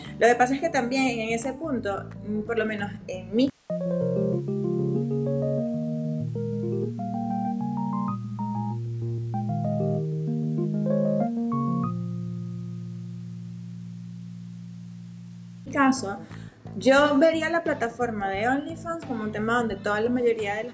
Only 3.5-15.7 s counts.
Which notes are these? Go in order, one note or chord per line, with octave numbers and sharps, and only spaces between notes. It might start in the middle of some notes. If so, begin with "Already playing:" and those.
F3 D#5
C#5
F3
C5
C3 A#4
G#3 G4
C#3 F4
G#3 G4
F3 F4
C#3
A#3 G#4
C#3 G#4
C#3 C#5
C#3 D#5
A#3
D#3
D#3
D#3
A#2
G#3 A#4
G#3
A#2 F4
G4
A#3 G#4
G3 F5
A#3 G5
G3 G5
A#3 G5
C#3 G#5
G3 A#5
G3 C6
A#2 D#6
G#3
G#3 A#5
A#2 G#5
A#2
A#2
A#2
A#2
G#3 G5
D#3 F5
G#3 D#5
D#3 G4
D#3
D#3
A#3
D#3
G#3 F4
G#3
C5
G#3 C#5
G#3 D#5
A#3 F5
A#3
C#3 C#6
F3
A#2 D#6